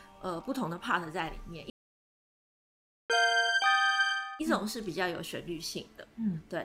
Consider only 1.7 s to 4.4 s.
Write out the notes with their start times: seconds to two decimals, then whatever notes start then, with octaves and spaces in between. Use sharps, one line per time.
3.10 A#4 F5 G6
3.62 G5 D#6 A6